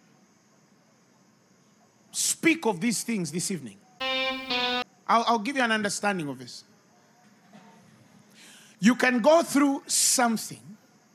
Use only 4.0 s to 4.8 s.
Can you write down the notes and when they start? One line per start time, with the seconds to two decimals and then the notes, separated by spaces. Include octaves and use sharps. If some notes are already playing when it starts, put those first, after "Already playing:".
Already playing: C4
4.51 B3